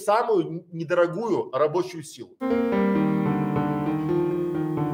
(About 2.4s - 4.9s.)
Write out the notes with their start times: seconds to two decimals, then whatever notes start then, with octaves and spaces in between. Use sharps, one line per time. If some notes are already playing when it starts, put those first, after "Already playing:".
Already playing: A#3 C4
2.50 A#3
2.72 G3
2.95 D#3
3.25 D3
3.56 D3
3.86 D#3
4.09 F3
4.31 F3
4.55 D#3
4.77 D3